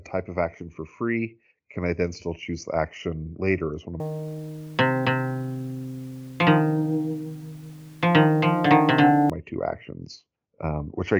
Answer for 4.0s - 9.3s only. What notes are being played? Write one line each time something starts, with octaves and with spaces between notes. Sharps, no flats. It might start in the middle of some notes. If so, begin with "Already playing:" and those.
Already playing: D#3
C3
C3
F3
D#3
F3
D#3
F3
D3
D#3
C3
D3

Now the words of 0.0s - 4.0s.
type of action for free, can I then still choose the action later as one of